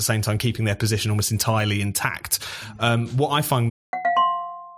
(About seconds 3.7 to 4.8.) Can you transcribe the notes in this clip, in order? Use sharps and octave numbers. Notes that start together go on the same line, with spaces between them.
F#5
F5
C6